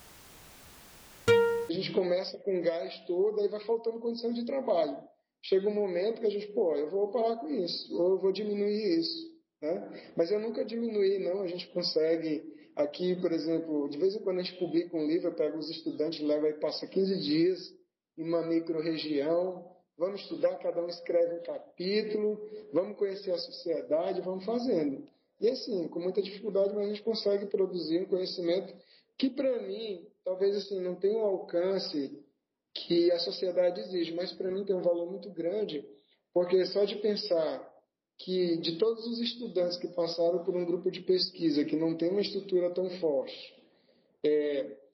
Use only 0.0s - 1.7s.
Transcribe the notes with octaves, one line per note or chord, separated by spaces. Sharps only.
A#4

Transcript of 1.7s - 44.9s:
a gente começa com gás todo, aí vai faltando condição de trabalho chega um momento que a gente, pô, eu vou parar com isso, ou eu vou diminuir isso. Né? Mas eu nunca diminuí, não. A gente consegue, aqui, por exemplo, de vez em quando a gente publica um livro, eu pego os estudantes, leva e passa 15 dias em uma micro-região, vamos estudar, cada um escreve um capítulo, vamos conhecer a sociedade, vamos fazendo. E assim, com muita dificuldade, mas a gente consegue produzir um conhecimento que, para mim, talvez assim, não tenha um alcance que a sociedade exige, mas para mim tem um valor muito grande, porque só de pensar que de todos os estudantes que passaram por um grupo de pesquisa que não tem uma estrutura tão forte, é,